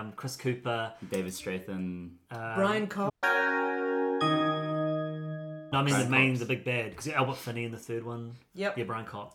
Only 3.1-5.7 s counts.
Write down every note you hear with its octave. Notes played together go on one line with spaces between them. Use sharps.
C#4 F#4 A#4 G5 G#5 A#5
D#3 D#5 G#6